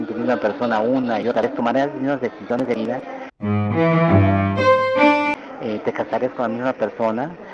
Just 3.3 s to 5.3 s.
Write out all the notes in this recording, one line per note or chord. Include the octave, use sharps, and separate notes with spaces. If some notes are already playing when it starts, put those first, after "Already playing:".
G#2
E3
G2
C5
D4